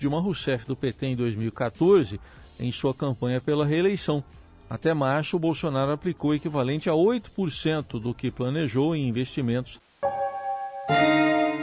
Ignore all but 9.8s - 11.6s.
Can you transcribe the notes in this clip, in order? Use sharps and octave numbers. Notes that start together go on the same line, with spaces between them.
C#5 G5
D3 D#4 D#5 F5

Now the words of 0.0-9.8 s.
Dilma Rousseff do PT em 2014 em sua campanha pela reeleição. Até março, Bolsonaro aplicou o equivalente a 8% do que planejou em investimentos